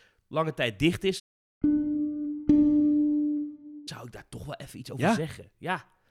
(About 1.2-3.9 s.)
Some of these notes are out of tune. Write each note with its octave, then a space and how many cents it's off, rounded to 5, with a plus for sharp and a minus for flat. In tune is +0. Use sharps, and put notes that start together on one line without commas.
D4 +25
D4 +20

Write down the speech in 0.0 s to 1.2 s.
lange tijd dicht is...